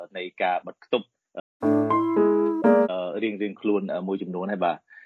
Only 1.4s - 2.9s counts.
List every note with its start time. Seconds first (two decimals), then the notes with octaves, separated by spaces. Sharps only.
1.63 A2 D4
1.90 E4 C6
2.16 G#3
2.64 G#3 A#3 D5